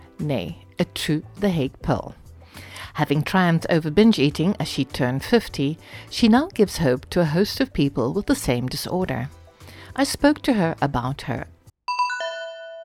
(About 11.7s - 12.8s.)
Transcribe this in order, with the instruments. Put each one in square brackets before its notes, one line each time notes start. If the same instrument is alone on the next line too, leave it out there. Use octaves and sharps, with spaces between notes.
[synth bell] B5
B5
F#6
E5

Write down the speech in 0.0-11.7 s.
nay, a true The Hague pearl. Having triumphed over binge eating as she turned 50, she now gives hope to a host of people with the same disorder. I spoke to her about her